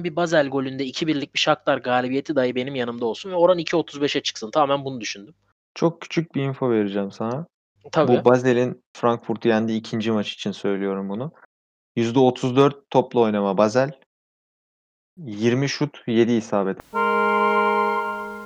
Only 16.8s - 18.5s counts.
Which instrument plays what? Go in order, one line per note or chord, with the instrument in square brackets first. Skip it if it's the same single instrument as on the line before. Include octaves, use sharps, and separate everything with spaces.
[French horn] G#3 [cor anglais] A#4 [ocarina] C6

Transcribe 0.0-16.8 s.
bir Basel golünde 2-1'lik bir Shakhtar galibiyeti dahi benim yanımda olsun ve oran 2.35'e çıksın. Tamamen bunu düşündüm. Çok küçük bir info vereceğim sana. Tabii. Bu Basel'in Frankfurt'u yendiği 2. maç için söylüyorum bunu. %34 topla oynama Basel. 20 şut, 7 isabet